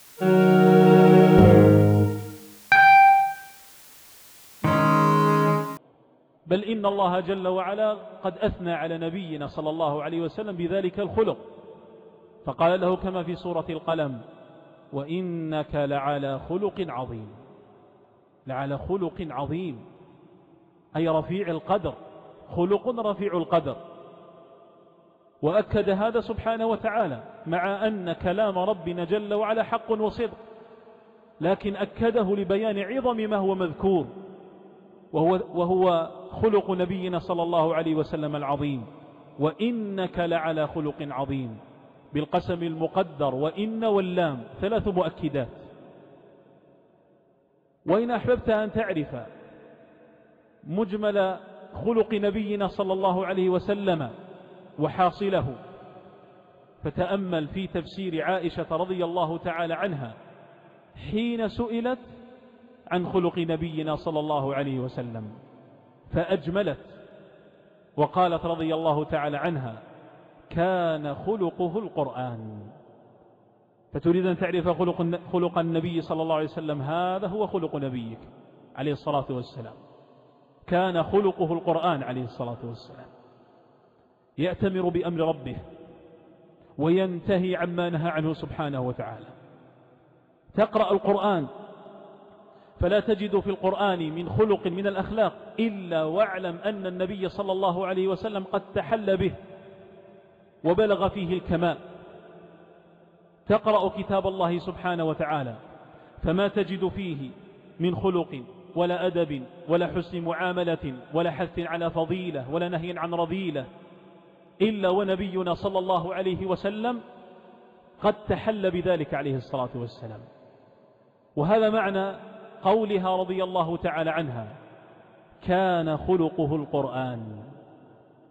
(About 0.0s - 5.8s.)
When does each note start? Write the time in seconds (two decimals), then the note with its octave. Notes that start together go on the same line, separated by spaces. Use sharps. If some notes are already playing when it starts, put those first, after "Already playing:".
0.21 D#3 F#3 A#4
1.38 G#2
2.72 G5
4.64 D#3 G#3 C#4